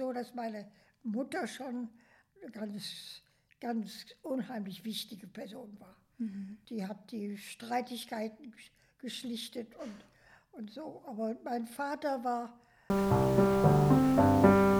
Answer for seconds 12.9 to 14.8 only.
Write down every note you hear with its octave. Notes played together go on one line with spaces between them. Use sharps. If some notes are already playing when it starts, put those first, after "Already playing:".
Already playing: G3
C2
G3
D2
C4
G2
G3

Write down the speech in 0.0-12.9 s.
so, dass meine Mutter schon ganz, ganz unheimlich wichtige Person war. Mhm. Die hat die Streitigkeiten geschlichtet und, und so. Aber mein Vater war,